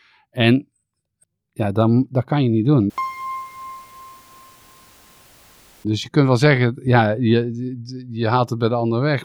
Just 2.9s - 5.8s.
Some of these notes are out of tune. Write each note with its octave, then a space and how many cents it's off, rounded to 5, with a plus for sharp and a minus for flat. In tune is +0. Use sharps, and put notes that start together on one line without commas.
C6 +10